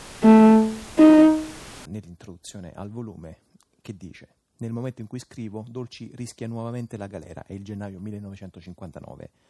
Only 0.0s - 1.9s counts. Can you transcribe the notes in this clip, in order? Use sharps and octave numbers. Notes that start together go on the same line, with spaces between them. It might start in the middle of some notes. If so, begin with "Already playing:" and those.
A3
D#4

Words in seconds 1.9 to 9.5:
nell'introduzione al volume che dice nel momento in cui scrivo, Dolci rischia nuovamente la galera, è il gennaio 1959,